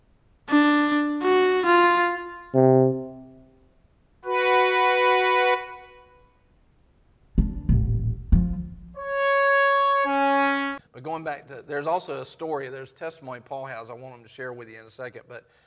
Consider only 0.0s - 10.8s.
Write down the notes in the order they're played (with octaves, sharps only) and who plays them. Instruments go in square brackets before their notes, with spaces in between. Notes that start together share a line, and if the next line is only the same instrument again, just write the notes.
[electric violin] D4
F#4
F4
[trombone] C3
[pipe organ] F#4 B4
[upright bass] E2 D4
D#1 A1
F3
[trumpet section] C#5
C#4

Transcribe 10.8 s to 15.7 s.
But going back to, there's also a story, there's testimony Paul has. I want him to share with you in a second. But